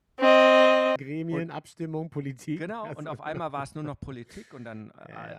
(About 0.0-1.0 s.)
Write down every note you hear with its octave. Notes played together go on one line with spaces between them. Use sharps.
C4 D#5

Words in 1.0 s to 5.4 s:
Gremien, Abstimmung, Politik. Genau, und Also- auf einmal war es nur noch Politik und dann, äh, Ja, ja.